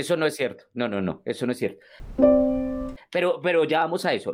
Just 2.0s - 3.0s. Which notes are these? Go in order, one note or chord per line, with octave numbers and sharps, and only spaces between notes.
C4 D5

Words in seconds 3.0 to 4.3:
Pero, pero ya vamos a eso.